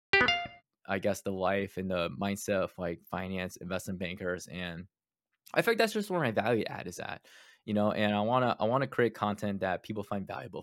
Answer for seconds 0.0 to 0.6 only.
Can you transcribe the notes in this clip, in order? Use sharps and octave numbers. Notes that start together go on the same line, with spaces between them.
G4
B3
F5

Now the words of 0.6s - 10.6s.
I guess the life and the mindset of like finance investment bankers and I feel like that's just where my value add is at you know, and I want to I want to create content that people find valuable